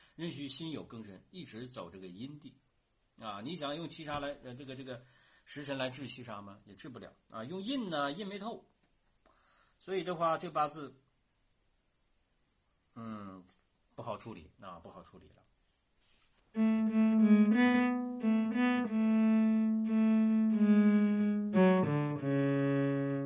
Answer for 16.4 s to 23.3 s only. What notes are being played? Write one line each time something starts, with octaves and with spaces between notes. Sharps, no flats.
A3
A3
G#3
B3
A3
B3
A3
A3
G#3
F#3
D3
C#3